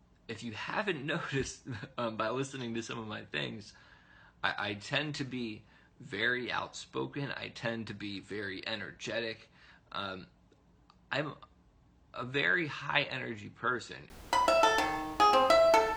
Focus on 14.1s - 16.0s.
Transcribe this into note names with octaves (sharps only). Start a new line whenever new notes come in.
B5
E5
A4
D#3
G#4
C4
E5
A4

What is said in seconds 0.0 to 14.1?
if you haven't noticed um, by listening to some of my things, I, I tend to be very outspoken. I tend to be very energetic. Um, I'm a very high energy person.